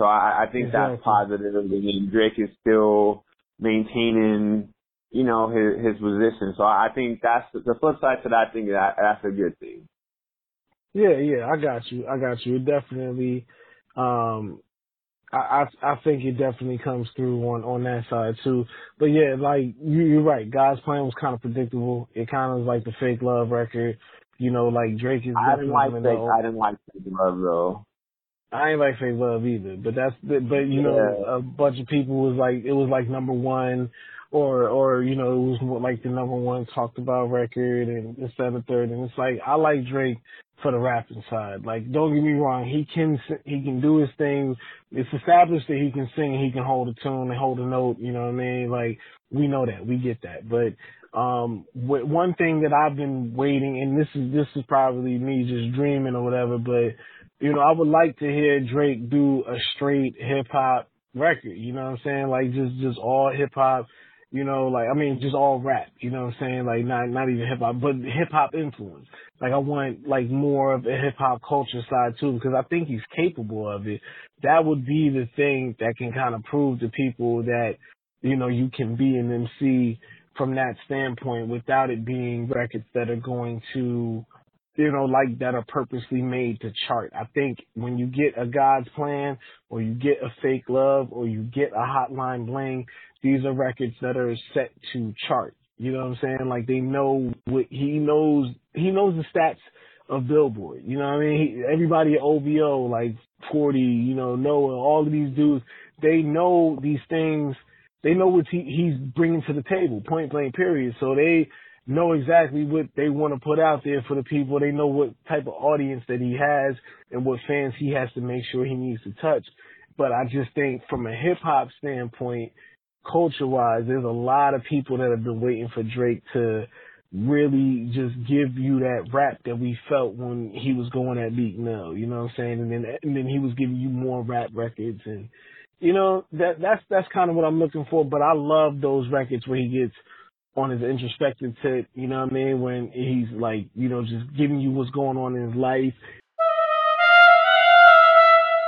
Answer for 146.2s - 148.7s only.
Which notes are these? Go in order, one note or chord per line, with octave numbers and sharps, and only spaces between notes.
E5
D#5
E5
D#5
F5
E5
F#5
F5
E5
E5